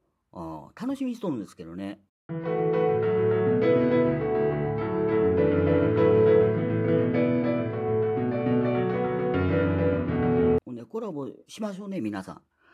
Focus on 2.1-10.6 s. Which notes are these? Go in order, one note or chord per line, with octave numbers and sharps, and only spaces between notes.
E3
A3 F#4 B4
E3
A3 F#4 B4
A2
F#3 A3
A2
F#3 A3
B2
B3 E4 B4
B2
B3 E4 B4
D2
D3 A3 F#4
D2
D3 A3 F#4
A2
F#3 A3 E4 A4
A2
F#3 A3 E4 A4
F#2
E3 A3 D4 B4
F#2
E3 A3 D4 B4
A2
F#3 A3 E4 B4
A2
F#3 A3 E4 B4
A2
E3 B3
A2
E3 B3
B2
B3 E4 D5
B2
B3 E4 D5
A2
A3 F#4
A2
A3 F#4
B2
A3 F#4 D5
B2
A3 F#4 D5
F#3
B3 F#4
F#3
B3 F#4
F#2
E3 D4 B4
F#2
E3 D4 B4
E2
B2 A3 F#4
E2
B2 A3 F#4